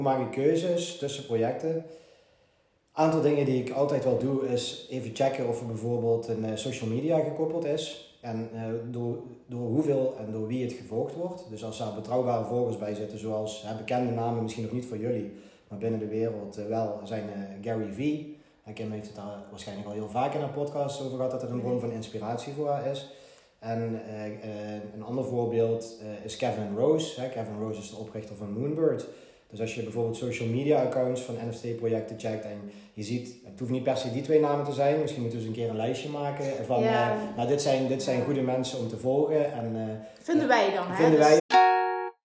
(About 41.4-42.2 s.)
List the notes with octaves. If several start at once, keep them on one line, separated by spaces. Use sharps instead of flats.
F#4 A#4 G#5